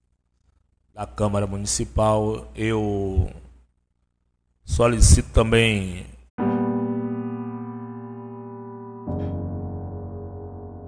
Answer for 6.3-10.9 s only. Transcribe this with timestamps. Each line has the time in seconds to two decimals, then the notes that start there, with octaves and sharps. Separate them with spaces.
6.38 A#2 G3 B3
9.07 F#1 E2 C#3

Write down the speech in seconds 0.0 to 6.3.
da Câmara Municipal, eu solicito também